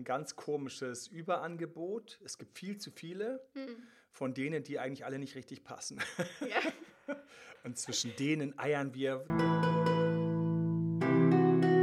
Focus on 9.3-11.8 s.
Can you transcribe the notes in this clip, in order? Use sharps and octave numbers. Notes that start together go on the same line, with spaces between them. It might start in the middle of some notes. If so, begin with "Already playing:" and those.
Already playing: A2 E3
B4
B4
B4
C3 E3 G4
F#4
F#4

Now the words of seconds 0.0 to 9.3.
ganz komisches Überangebot. Es gibt viel zu viele hm. Von denen, die eigentlich alle nicht richtig passen. Ja. Und zwischen denen eiern wir